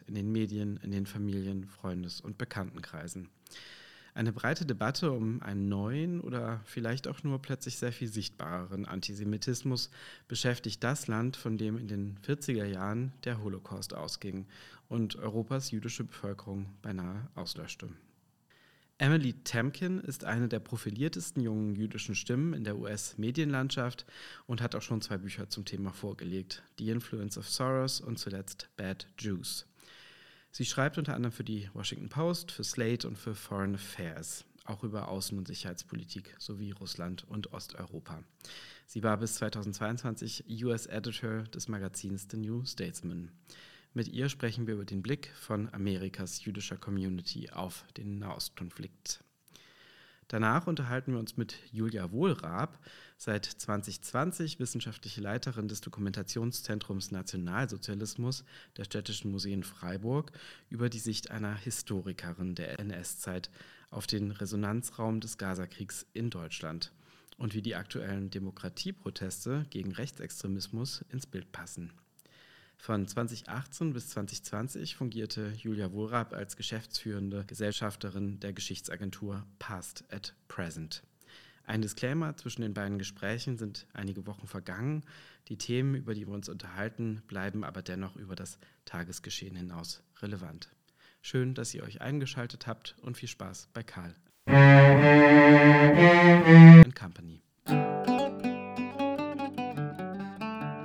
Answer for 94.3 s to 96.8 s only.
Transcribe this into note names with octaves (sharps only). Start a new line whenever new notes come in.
C#3
D3
F3
E3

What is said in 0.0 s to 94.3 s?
in den Medien, in den Familien, Freundes- und Bekanntenkreisen. Eine breite Debatte um einen neuen oder vielleicht auch nur plötzlich sehr viel sichtbareren Antisemitismus beschäftigt das Land, von dem in den 40er Jahren der Holocaust ausging und Europas jüdische Bevölkerung beinahe auslöschte. Emily Temkin ist eine der profiliertesten jungen jüdischen Stimmen in der US-Medienlandschaft und hat auch schon zwei Bücher zum Thema vorgelegt: The Influence of Soros und zuletzt Bad Jews. Sie schreibt unter anderem für die Washington Post, für Slate und für Foreign Affairs, auch über Außen- und Sicherheitspolitik sowie Russland und Osteuropa. Sie war bis 2022 US Editor des Magazins The New Statesman. Mit ihr sprechen wir über den Blick von Amerikas jüdischer Community auf den Nahostkonflikt. Danach unterhalten wir uns mit Julia Wohlrab, seit 2020 wissenschaftliche Leiterin des Dokumentationszentrums Nationalsozialismus der Städtischen Museen Freiburg, über die Sicht einer Historikerin der NS-Zeit auf den Resonanzraum des Gazakriegs in Deutschland und wie die aktuellen Demokratieproteste gegen Rechtsextremismus ins Bild passen. Von 2018 bis 2020 fungierte Julia Wohlrab als geschäftsführende Gesellschafterin der Geschichtsagentur Past at Present. Ein Disclaimer, zwischen den beiden Gesprächen sind einige Wochen vergangen. Die Themen, über die wir uns unterhalten, bleiben aber dennoch über das Tagesgeschehen hinaus relevant. Schön, dass ihr euch eingeschaltet habt und viel Spaß bei Karl